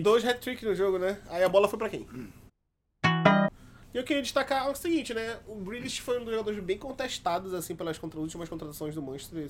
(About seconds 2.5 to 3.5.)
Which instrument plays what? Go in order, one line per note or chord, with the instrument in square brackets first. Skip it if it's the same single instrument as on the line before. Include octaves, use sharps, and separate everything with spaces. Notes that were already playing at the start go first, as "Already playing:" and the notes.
[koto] E3 F#4
[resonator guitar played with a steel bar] G3 D#5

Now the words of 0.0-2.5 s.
Dois hat-trick no jogo, né? Aí a bola foi pra quem?